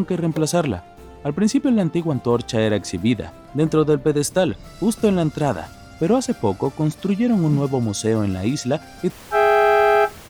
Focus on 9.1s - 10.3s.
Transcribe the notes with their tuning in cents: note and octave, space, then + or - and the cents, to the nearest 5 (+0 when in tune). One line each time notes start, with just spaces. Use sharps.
G#4 +0 E5 +0 G5 +0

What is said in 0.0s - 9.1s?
que reemplazarla. Al principio la antigua antorcha era exhibida, dentro del pedestal, justo en la entrada, pero hace poco construyeron un nuevo museo en la isla y